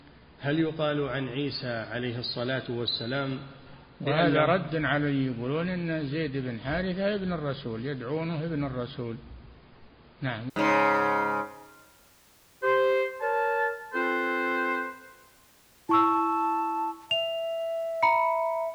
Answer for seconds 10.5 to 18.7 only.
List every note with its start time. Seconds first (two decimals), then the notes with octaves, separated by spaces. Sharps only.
10.56 G#2 C#3
12.63 G4 C5
13.21 A#4 C#5 A5
13.94 C4 F4 A4 B4 C5
15.89 E4 A5 C#6 E6
17.11 E5 F7
18.02 A#5 B5 C#7